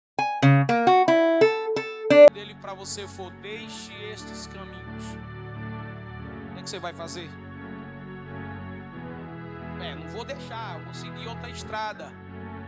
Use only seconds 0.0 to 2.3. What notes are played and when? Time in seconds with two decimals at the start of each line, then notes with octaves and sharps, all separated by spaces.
0.19 G#5
0.42 C#3
0.69 A#3
0.87 F#4
1.08 E4
1.41 A4
1.76 A4
2.10 D4